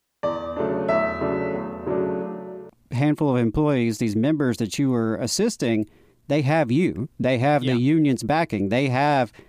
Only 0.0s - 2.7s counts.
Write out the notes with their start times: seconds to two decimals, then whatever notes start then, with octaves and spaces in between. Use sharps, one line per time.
0.23 E2 D5
0.56 C#3 F#3 A3 D4
0.88 E2 E5
1.21 C#3 F#3 A3 D4
1.54 E2
1.86 C#3 F#3 A3 D4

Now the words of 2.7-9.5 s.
handful of employees, these members that you were assisting, they have you. They have Yeah. the union's backing. They have